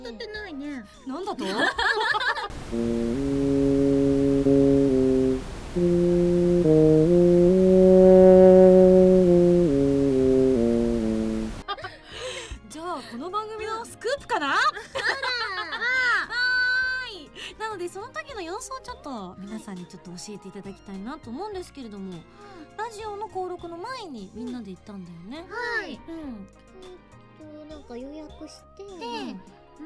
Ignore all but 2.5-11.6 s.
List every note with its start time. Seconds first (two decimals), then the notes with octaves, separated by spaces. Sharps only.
2.72 A#2
3.15 C#3
4.45 C#3
4.89 C3
5.76 F3
6.64 D#3
7.07 F3
7.50 F#3
9.25 F3
9.69 C#3
10.11 C3
10.56 A#2
10.99 A2